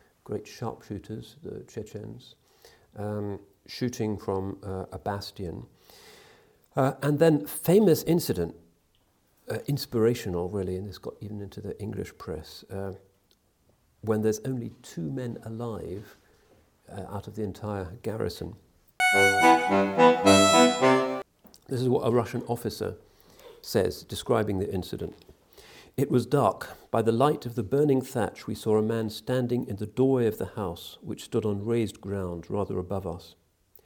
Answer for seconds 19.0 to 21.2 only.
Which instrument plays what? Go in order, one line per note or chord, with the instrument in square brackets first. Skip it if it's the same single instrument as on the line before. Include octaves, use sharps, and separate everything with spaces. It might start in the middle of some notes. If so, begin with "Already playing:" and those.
Already playing: [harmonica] F#5
[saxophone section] G2
E3 B3
G2
E3 B3
[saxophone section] G2 [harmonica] E5
[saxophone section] E3 B3
[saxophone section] C3 [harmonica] D5